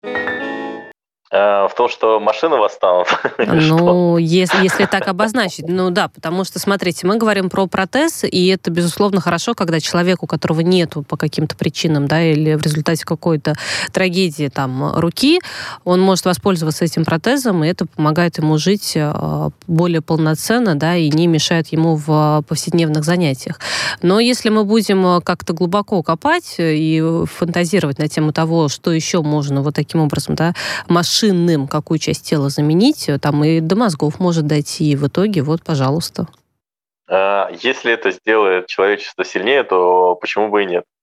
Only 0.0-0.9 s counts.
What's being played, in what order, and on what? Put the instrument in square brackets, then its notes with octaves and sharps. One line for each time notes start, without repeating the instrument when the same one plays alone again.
[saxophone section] D#3 G#3 B3
[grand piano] A#6
A6
[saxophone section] E3 A3 C#4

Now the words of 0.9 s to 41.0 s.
Э, в том, что машины восстанут? Ну, если, если так обозначить. Ну да, потому что, смотрите, мы говорим про протез, и это, безусловно, хорошо, когда человек, у которого нету по каким-то причинам, да, или в результате какой-то трагедии там руки, он может воспользоваться этим протезом, и это помогает ему жить э, более полноценно, да, и не мешает ему в повседневных занятиях. Но если мы будем э, как-то глубоко копать и фантазировать на тему того, что еще можно вот таким образом, да, машины шинным какую часть тела заменить, э, там и до мозгов может дойти, и в итоге вот, пожалуйста. А, если это сделает человечество сильнее, то почему бы и нет?